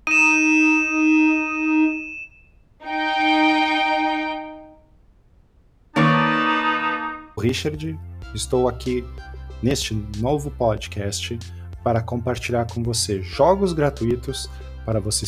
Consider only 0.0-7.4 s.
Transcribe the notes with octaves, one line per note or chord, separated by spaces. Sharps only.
D#4 D#7 E7
D#4 G5
D#3 A#3 D#4 B4 C#5 D5 A5 A6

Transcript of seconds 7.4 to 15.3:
Richard, estou aqui neste novo podcast para compartilhar com você jogos gratuitos para você